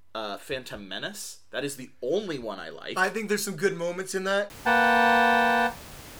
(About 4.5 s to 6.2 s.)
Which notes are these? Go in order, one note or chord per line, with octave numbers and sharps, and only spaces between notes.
A#3 B4 F#5 G5 A5